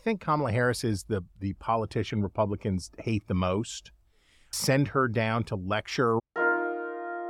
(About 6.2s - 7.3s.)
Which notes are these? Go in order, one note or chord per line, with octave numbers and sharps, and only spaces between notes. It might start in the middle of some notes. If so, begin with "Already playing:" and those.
D#4 F4 A#4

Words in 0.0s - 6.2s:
think Kamala Harris is the the politician Republicans hate the most. Send her down to lecture